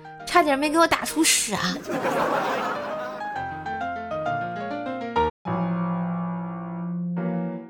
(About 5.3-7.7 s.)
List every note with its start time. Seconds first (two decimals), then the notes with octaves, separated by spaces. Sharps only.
5.45 A1 F3 F#3 G#5
7.17 E3 F#3 A#3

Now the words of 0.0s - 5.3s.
差点没给我打出屎啊！